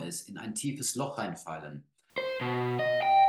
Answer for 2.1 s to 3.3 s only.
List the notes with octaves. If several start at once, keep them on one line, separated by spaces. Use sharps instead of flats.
C5
B2
D#5
G5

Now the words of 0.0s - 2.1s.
ist, in ein tiefes Loch reinfallen,